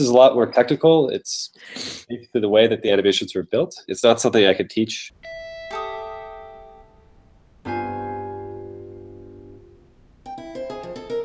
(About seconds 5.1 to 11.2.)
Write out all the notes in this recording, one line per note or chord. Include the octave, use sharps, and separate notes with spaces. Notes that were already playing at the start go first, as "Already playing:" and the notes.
E5
G4 A4 D#6
G2 B3 F4 C5 G#5
G5
E4
C5
G#4
F3
A4
A#4